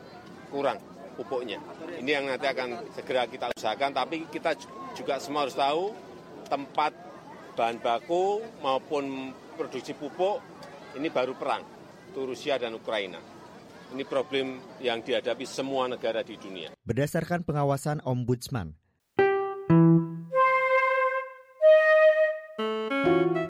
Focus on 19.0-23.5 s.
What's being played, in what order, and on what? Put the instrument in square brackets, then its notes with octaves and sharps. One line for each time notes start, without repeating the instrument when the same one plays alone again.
[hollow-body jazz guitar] G4
E3
[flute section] C5
D#5
[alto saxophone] A3
C#4
[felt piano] E3 F4 F#4
[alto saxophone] E5